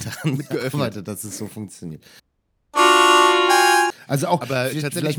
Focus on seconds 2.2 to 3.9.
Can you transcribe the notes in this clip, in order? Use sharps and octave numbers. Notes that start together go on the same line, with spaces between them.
D4 F4 F#4 C#6
G5 G#5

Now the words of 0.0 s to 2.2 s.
daran gearbeitet, dass es so funktioniert.